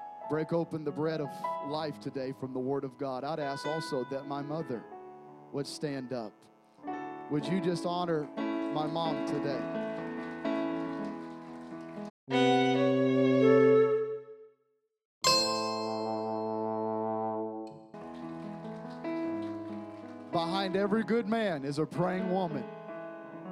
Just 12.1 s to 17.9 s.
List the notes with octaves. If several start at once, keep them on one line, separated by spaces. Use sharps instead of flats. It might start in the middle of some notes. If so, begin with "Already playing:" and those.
C3 B3 F#5
C#5
A4
A2 C5 C6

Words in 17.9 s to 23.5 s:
Behind every good man is a praying woman.